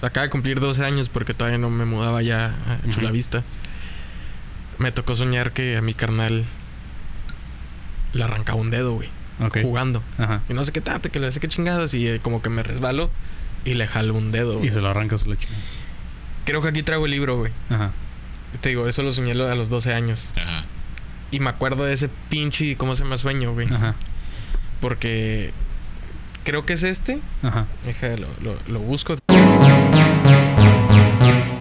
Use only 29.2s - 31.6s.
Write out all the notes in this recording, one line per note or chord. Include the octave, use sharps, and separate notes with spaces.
G#1 F#2 D#3 F#3 G#3 B3
C#3
D#3
C#3
B1 G#2 B2 B3
G#2
B2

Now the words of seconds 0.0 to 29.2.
Acaba de cumplir 12 años porque todavía no me mudaba ya a. Chulavista. Me tocó soñar que a mi carnal le arrancaba un dedo, güey, Jugando. Ajá. Y no sé qué tanto, que le hace qué chingados y eh, como que me resbalo y le jalo un dedo. Y se lo arrancas la chingada. Creo que aquí traigo el libro, güey. Ajá. Te digo, eso lo soñé a los 12 años. Ajá. Y me acuerdo de ese pinche, ¿cómo se llama? Sueño, güey. Ajá. Porque creo que es este. Ajá. Déjalo, lo, lo busco.